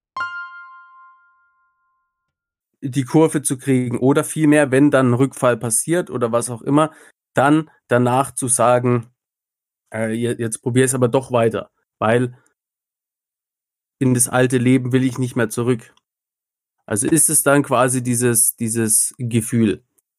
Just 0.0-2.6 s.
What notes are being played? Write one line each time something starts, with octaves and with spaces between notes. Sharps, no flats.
C6 F6